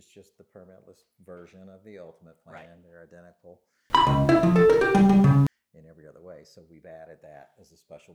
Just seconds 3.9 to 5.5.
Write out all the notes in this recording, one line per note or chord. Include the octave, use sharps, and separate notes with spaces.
B5
C#2
E4
F3
A4
A#4
G4
G3
G3
C#3